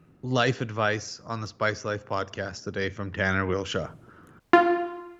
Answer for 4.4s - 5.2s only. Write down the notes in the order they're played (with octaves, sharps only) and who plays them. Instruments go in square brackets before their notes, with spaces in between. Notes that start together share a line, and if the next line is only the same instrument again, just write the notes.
[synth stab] F4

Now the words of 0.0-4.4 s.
life advice on the Spice Life podcast today from Tanner Wilshaw?